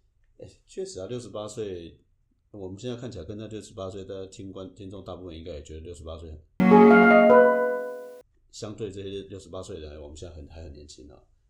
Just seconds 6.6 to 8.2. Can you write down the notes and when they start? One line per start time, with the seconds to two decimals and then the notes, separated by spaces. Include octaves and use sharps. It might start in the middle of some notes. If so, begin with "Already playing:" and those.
Already playing: F#3 A#3 C#4
6.71 G#4
6.91 F5
7.03 F5
7.11 D#5
7.30 B4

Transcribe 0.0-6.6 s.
哎，确实啊，六十八岁，我们现在看起来跟那六十八岁，大家听观听众大部分应该也觉得六十八岁，